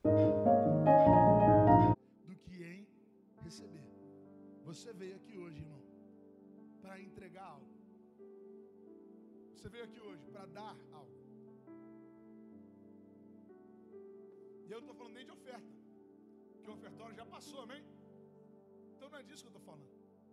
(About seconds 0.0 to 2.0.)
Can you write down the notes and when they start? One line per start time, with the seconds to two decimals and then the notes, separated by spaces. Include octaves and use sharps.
0.04 G#2 A#4 D#5
0.25 G#2
0.45 A#3 C#5 F5
0.66 D#3
0.86 C#4 D#5 G#5
1.06 A#1 A#5
1.13 D#5 G#5
1.27 G#3
1.40 D#5 G#5
1.47 G#2
1.67 A#1 F5 A#5